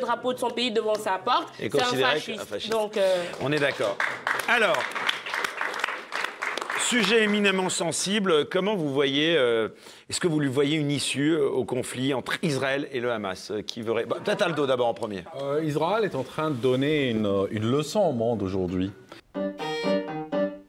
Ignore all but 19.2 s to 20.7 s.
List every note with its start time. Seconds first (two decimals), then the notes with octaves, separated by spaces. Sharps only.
19.34 G3 D4
19.59 D#3 A#4
19.83 G3 D4
20.08 D#3
20.32 G3 D4